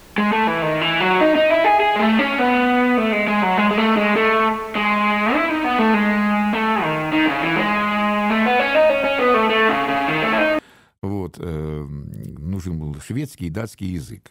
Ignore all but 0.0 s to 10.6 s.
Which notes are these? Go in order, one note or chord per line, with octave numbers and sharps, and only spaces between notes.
G#3
A3
E3
D#3
E3
F#3
D#4
D#4
E4
G#4
G#4
G#3
A3
C#4
B3
A3
G#3
G#3
F#3
G#3
G#3
A3
G#3
A3
G#3
E4
D#4
B3
A3
G#3
A3
D#3
D#3
C#3
E3
G#3
A3
B3
C#4
D#4
C#4
C#4
B3
A3
A3
C#3
C#3
D#3
A3
E4
D#4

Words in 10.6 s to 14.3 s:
Вот, э, нужен был шведский и датский язык.